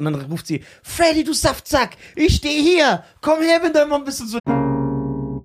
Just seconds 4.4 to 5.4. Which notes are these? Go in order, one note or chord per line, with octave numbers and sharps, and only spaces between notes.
C2 C#3 A#3 F5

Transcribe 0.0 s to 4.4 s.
Und dann ruft sie: Freddy, du Saftsack, ich stehe hier. Komm her, wenn du immer ein bisschen so.